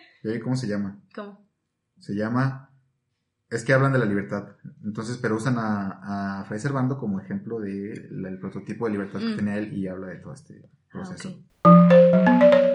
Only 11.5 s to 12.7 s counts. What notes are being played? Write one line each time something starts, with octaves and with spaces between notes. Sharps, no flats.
F3
C5
F#3
B3
D5
C#5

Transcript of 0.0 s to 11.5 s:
Ya vi cómo se llama. ¿Cómo? Se llama. Es que hablan de la libertad. Entonces, pero usan a, a Fray Servando como ejemplo de la- el prototipo de libertad que Mm. tenía él y habla de todo este proceso ok.